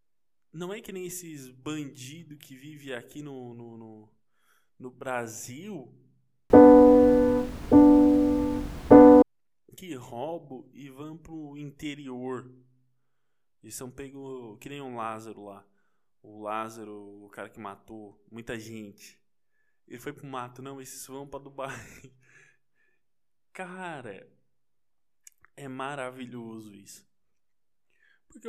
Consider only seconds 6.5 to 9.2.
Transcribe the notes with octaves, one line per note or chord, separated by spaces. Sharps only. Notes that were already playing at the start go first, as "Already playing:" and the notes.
B3 D4
B3 D4
B3 D4